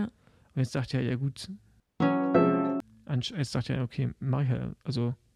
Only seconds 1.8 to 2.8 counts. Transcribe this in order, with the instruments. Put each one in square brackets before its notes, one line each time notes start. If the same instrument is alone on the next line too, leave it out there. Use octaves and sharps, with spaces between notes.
[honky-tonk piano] E3 [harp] F#3 C#4
[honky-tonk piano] C3 F3 G#3 [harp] E5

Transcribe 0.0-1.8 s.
Und jetzt dachte ich ja, ja gut,